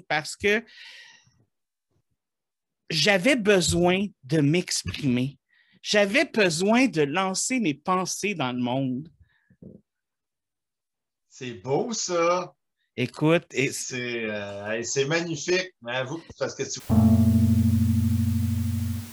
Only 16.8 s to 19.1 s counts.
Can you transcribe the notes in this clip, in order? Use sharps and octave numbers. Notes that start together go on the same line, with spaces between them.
F#2 A#2 A3 A#3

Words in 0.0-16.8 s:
parce que j'avais besoin de m'exprimer. J'avais besoin de lancer mes pensées dans le monde. C'est beau, ça. Écoute, c'est euh, magnifique. Mais avoue parce que tu